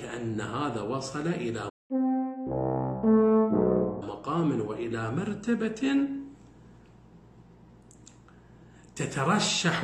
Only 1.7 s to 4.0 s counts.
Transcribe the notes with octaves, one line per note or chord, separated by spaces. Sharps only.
C4
C2
A3
B1 G#2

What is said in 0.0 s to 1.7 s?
أن هذا وصل إلى